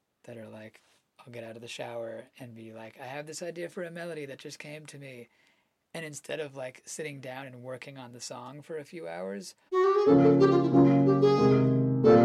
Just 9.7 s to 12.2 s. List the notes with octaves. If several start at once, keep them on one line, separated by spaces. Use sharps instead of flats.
F#4
G4
G#4
C#3 F3 A#3 C#4 A4
A4
G4
F4
E4
C#3 F#3 A#3 C#4 F4
G4
G#4
C3 D#3 G#3
A#2 G3 C4 F4 A4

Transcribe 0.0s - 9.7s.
that are like, I'll get out of the shower and be like, I have this idea for a melody that just came to me. And instead of like sitting down and working on the song for a few hours,